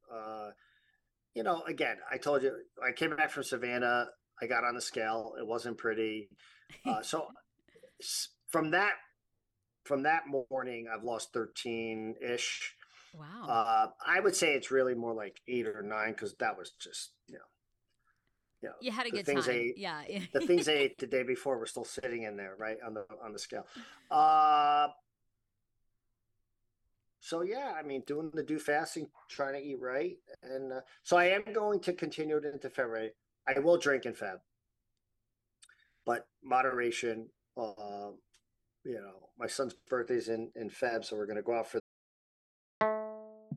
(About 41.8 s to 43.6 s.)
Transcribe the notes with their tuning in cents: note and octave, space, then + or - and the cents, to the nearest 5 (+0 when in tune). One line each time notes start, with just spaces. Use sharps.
A3 -25